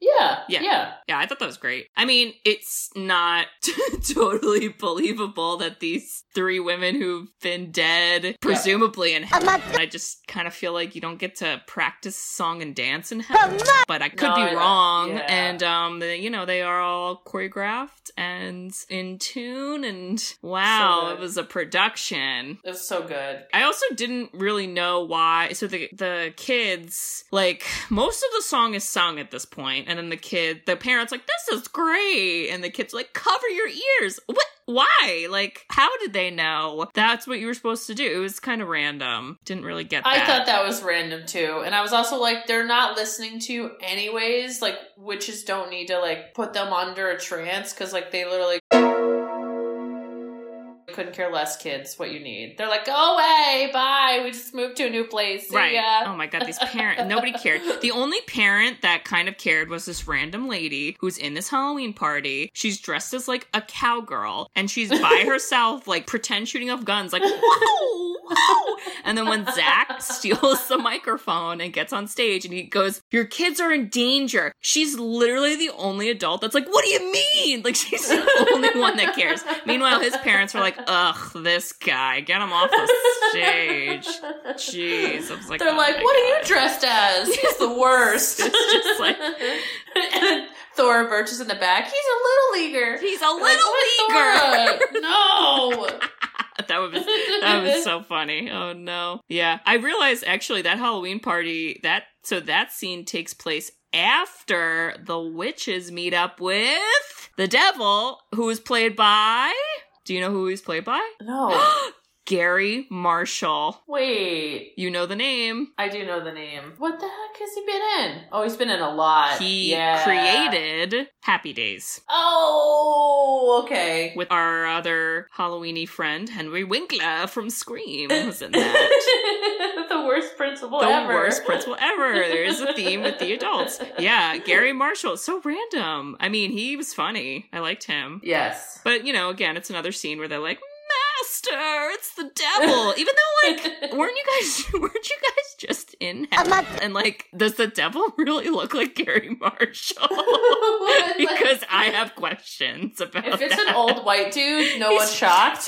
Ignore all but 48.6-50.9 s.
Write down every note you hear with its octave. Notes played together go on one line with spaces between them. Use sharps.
B3 F4 A#4 C#5 E5